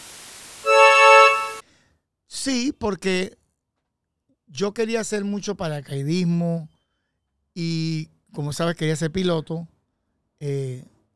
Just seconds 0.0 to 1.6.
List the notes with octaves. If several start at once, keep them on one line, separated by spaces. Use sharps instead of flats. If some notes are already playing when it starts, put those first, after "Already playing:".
A4 C#5 E6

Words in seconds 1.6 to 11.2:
Sí, porque yo quería hacer mucho paracaidismo y, como sabes, quería ser piloto. Eh,